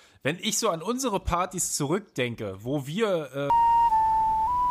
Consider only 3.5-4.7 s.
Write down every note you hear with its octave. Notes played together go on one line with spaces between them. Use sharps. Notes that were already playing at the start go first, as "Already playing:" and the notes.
Already playing: A#5
A5
B5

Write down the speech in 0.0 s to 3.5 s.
wenn ich so an unsere Partys zurückdenke, wo wir